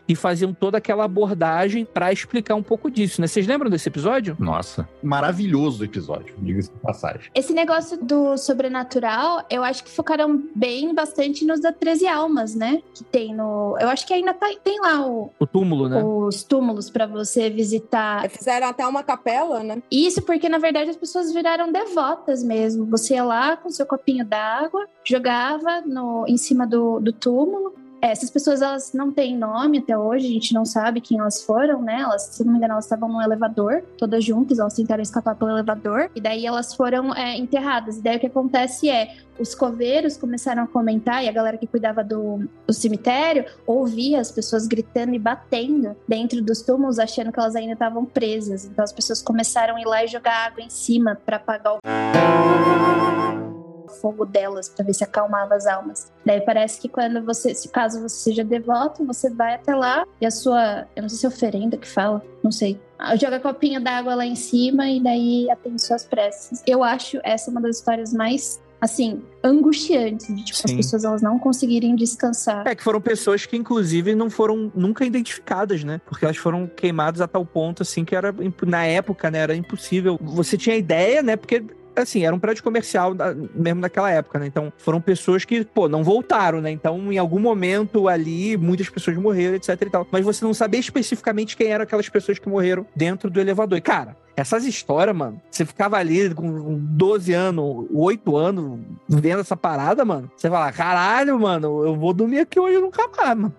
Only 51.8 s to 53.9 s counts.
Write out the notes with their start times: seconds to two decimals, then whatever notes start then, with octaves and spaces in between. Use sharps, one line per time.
51.86 A2 C#4
52.14 E3 F3 E4 F4 C6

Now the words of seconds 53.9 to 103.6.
fogo delas, para ver se acalmava as almas. Daí parece que quando você, se caso você seja devoto, você vai até lá e a sua, eu não sei se é oferenda que fala, não sei, joga copinho d'água lá em cima e daí atende suas preces. Eu acho essa uma das histórias mais assim, angustiantes, de tipo, Sim. as pessoas elas não conseguirem descansar. É que foram pessoas que, inclusive, não foram nunca identificadas, né? Porque elas foram queimadas a tal ponto, assim, que era, na época, né, era impossível. Você tinha ideia, né? Porque assim, era um prédio comercial mesmo naquela época, né? Então, foram pessoas que, pô, não voltaram, né? Então, em algum momento ali, muitas pessoas morreram, etc e tal. Mas você não sabia especificamente quem eram aquelas pessoas que morreram dentro do elevador. E, cara, Essas histórias, mano, você ficava ali com 12 anos, 8 anos, vendo essa parada, mano. Você fala, caralho, mano, eu vou dormir aqui hoje nunca mais, mano.